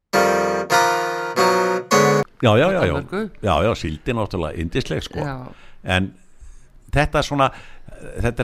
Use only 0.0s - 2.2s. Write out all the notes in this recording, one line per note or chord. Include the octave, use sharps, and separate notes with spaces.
F2 D#3 F3 G3
D#3 F3 F4 B4 A#5 D6
B2 F3 F#3 D#4
G#2 D3 G#3 B3 C#5 C6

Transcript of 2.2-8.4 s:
já, já, já, já, Danmörku. já, já síldi náttúrulega indisleg sko. Já. en þetta er svona þetta